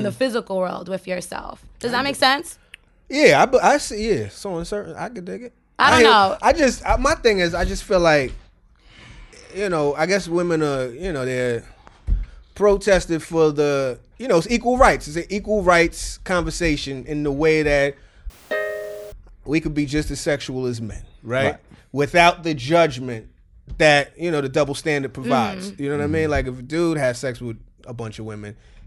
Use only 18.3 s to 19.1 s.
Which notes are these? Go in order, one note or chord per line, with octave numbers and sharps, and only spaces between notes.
G#4 C5 D5 D#5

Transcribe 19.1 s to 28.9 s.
we could be just as sexual as men, right? Right. Without the judgment that you know the double standard provides. Mm-hmm. You know what I mean? Like if a dude has sex with a bunch of women,